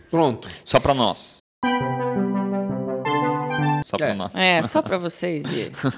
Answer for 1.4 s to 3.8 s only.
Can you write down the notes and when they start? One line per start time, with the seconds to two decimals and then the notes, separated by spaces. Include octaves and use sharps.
1.63 B3 G5 B5
1.80 C3
1.99 B3
2.16 G3
2.34 G3
2.52 G3
2.69 C3
2.87 C3
3.05 D3 A5 C6
3.22 B3
3.40 B3
3.50 G5
3.58 D3 A5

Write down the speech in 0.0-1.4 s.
Pronto. Só para nós.